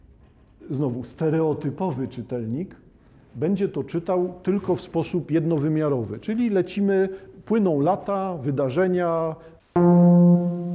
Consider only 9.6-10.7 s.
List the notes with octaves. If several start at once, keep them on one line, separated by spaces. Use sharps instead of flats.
F3